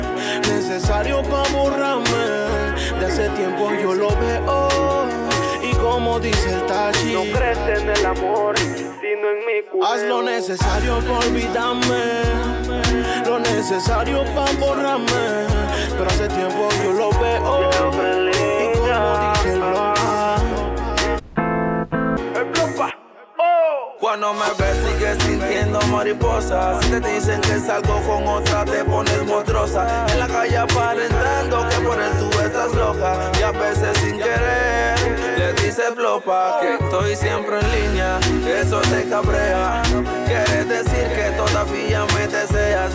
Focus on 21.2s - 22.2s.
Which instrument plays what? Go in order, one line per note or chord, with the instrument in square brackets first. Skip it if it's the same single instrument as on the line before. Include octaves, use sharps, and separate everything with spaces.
[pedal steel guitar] E3 A3 C4 F4 A4
E3 A3 C4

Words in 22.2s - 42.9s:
Cuando me ves sigues sintiendo mariposas Si te dicen que salgo con otra te pones monstruosa. En la calle aparentando que por él tú estás loca. Y a veces sin querer le dices flopa. Que estoy siempre en línea, eso te cabrea. Quieres decir que todavía me deseas.